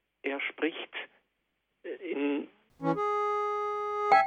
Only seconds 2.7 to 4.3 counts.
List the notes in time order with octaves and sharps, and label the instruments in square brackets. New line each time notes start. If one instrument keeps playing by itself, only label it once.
[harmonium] E3 C#4
G#4
[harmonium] E5 G#5 [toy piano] G5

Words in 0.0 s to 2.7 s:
er spricht äh, in,